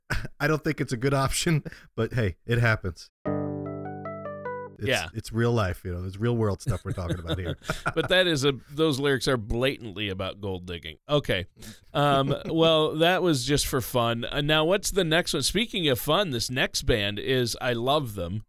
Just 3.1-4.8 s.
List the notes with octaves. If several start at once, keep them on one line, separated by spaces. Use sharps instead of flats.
G2 D3 G3 D#5
E5
F#5
E5
D5
B4